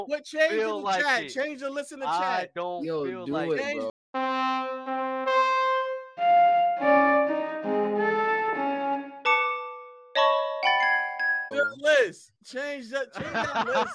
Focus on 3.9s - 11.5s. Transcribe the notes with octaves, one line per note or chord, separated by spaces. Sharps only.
C4
C4
C5
F5
C#4 D5
D#4
G#3 C4
A4
C#4
B4 A5 D6 C#7
C#5 D#5 A5 B5 C#6
F#5 G5 B5 A6
G#6 C7
G#6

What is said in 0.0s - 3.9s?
don't change in the like chat. it. Change the list in the I chat. don't Yo, feel do like it, Change bro.